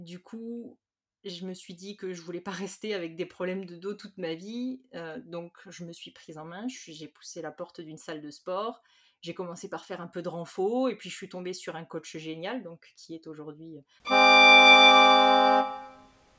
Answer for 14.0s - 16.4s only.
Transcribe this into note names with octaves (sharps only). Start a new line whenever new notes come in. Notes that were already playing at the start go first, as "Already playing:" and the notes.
G#3 C4 D6